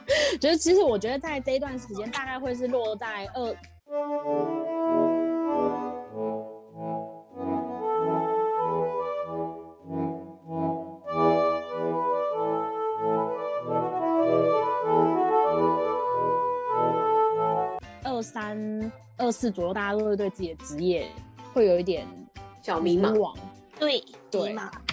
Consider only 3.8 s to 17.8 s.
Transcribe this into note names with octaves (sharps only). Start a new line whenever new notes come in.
D4
D4
E2 D3 D4
E4
E4
E2 B2
E2 B2 D4
B3
A2 E3
A2 E3
F#2 E3 B3
B3
B3
A4
F#2 E3
E2 E3 B4
B4
D5
E2 E3
F#2 E3
F#2 E3
E2 E3 D5
E2 E3 B4
B4
D5
A2 E3 A4
A2 E3 A4
B4
B4
D5
E2 B2
A4
F#4
F#4
E4
E2 B2 D5
D5
A4
B4
E2 E3 A4
E4
F#4
A4
E2 E3 D5
B4
D5
A4
B4
E2 B2
E2 B2 A4
A2 E3 A4
F#4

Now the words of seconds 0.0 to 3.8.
就是其实我觉得在这一段时间，大概会是落在二